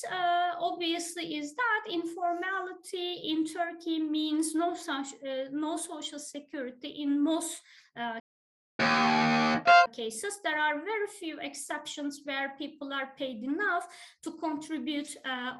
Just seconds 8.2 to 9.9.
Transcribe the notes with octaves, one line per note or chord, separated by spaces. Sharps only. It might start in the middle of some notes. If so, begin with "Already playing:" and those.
D#2
C5 F5